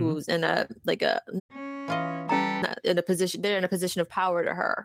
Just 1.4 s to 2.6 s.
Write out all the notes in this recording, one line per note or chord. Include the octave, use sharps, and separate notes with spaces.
C#4
E3 F4 D#5
G3 C#4 G4 A4 B4 A#5